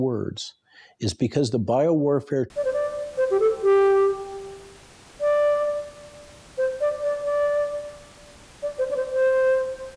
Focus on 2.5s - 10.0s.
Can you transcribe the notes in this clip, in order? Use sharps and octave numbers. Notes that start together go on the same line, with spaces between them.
D5
C5
D5
C5
G4
A4
G4
D5
C5
D5
D5
D5
D5
C5
D5
C5
C5